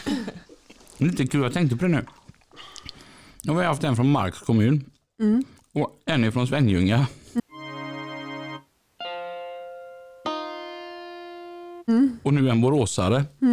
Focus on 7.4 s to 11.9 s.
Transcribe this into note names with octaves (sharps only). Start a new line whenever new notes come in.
C#3 D#4 C6
C5 F5
D#4 F4